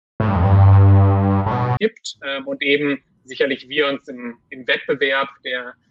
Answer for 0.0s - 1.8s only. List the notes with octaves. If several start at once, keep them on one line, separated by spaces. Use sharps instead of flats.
A2
G2
F2
G2
A2
B2